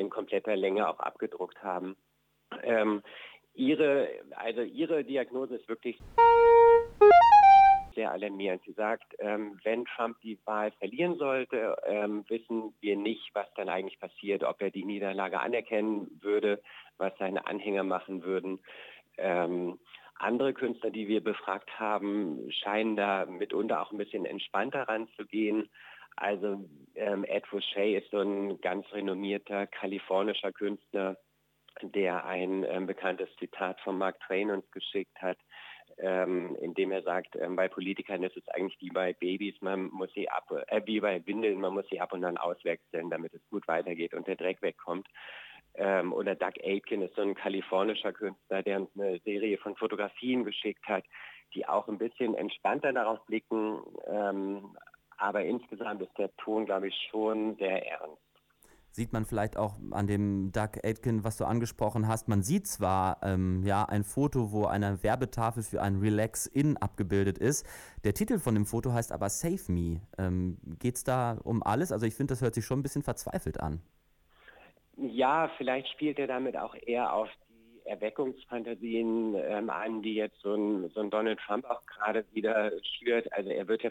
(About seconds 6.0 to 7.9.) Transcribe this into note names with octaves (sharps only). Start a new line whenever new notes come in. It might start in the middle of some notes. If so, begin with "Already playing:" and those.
A#4
G#4
F5
A#5
G#5
G5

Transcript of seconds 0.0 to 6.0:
in kompletter Länge auch abgedruckt haben. Ähm, Ihre, also Ihre Diagnose ist wirklich